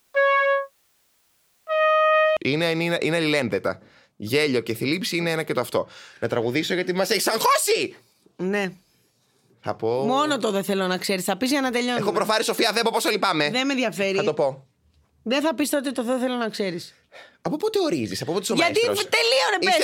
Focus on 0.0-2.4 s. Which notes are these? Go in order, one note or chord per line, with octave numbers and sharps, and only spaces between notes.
C#5
D#5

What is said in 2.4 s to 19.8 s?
Είναι, είναι, είναι αλληλένδετα. Γέλιο και θλίψη είναι ένα και το αυτό. Να τραγουδήσω γιατί μας έχει αγχώσει! Ναι. Θα πω. Μόνο το δεν θέλω να ξέρεις. Θα πεις για να τελειώνει. Έχω προφάρει Σοφία, δεν πω πόσο λυπάμαι. Δεν με ενδιαφέρει. Θα το πω. Δεν θα πεις τότε το δεν θέλω να ξέρεις. Από πότε ορίζεις, από πότε ο Γιατί μαέστρος; τελείωνε, πες Είσαι το.